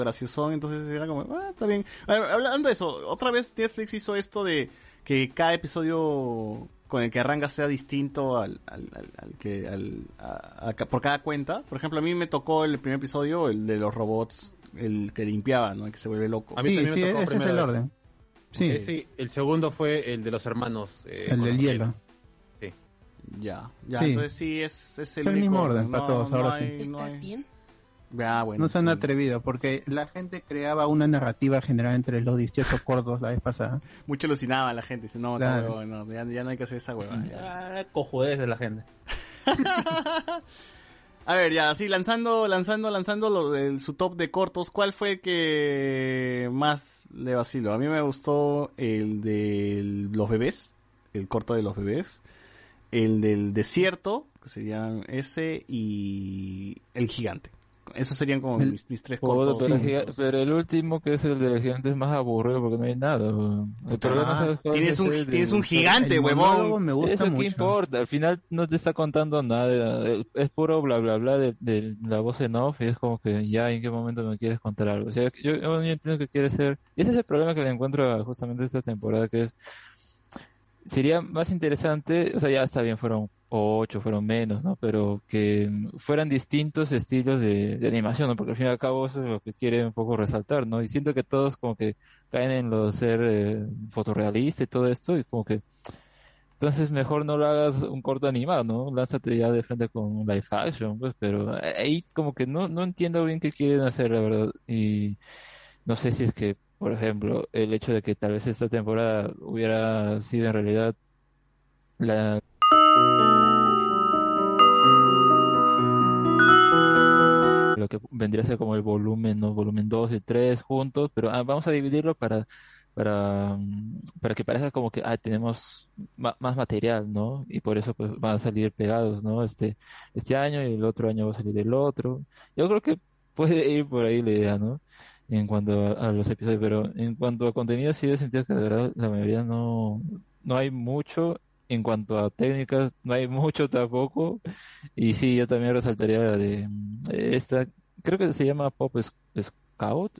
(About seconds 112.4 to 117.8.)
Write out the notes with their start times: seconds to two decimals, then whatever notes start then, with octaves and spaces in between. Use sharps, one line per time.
112.62 D#6
112.71 D#4 E6
112.95 B2
113.19 A3
113.42 F#4
113.66 G4
113.89 G3
114.13 D#4
114.36 G3
114.59 B3 D#6
114.83 C3
115.07 F#3
115.30 D#4
115.54 B3
115.78 B2
116.01 F#3
116.25 E4
116.39 F#6
116.48 F#4 E6
116.72 E3
116.95 B3
117.19 E3
117.43 F#4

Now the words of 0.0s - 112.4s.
graciosón, entonces era como, ah, está bien. Hablando de eso, otra vez Netflix hizo esto de que cada episodio con el que arranca sea distinto al, al, al, al que, al, a- a- por cada cuenta. Por ejemplo, a mí me tocó el primer episodio, el de los robots, el que limpiaba, ¿no? El que se vuelve loco. A mí Sí, también me sí, tocó ese es el vez. orden. Sí, el segundo fue el de los hermanos. eh, el con del hielo. Sí. Ya, ya, Sí. entonces sí, es, es el, Es el único mismo orden no- para todos, no ahora hay- sí. no ¿Estás hay- bien? Ah, bueno. no se han sí. atrevido porque la gente creaba una narrativa general entre los 18 cortos la vez pasada. Mucho alucinaba la gente. Dice, no, Claro. no, ya, ya no hay que hacer esa hueva. Ah, cojudez de la gente. A ver, ya, así lanzando, lanzando, lanzando lo del, su top de cortos. ¿Cuál fue el que más le vaciló? A mí me gustó el de los bebés, el corto de los bebés. El del desierto, que serían ese, y el gigante. Esos serían como El- mis, mis tres cortos. pero, sí. el giga- pero el último, que es el del gigante, es más aburrido porque no hay nada. weón. El problema, ¿sabes cuál Tienes es un, el tienes un gigante, huevón. me gusta Eso qué mucho. importa, al final no te está contando nada, el- es puro bla bla bla de, de la voz en off y es como que ya en qué momento me quieres contar algo. O sea, yo, yo entiendo que quiere ser, y ese es el problema que le encuentro justamente esta temporada que es, sería más interesante, o sea, ya está bien, fueron ocho, fueron menos, ¿no? Pero que fueran distintos estilos de, animación, ¿no? Porque al fin y al cabo eso es lo que quiere un poco resaltar, ¿no? Y siento que todos como que caen en lo de ser eh, y todo esto y como que Entonces mejor no lo hagas un corto animado, ¿no? Lánzate ya de frente con un live action, pues, pero ahí como que no, no entiendo bien qué quieren hacer, la verdad. Y no sé si es que, por ejemplo, el hecho de que tal vez esta temporada hubiera sido en realidad la-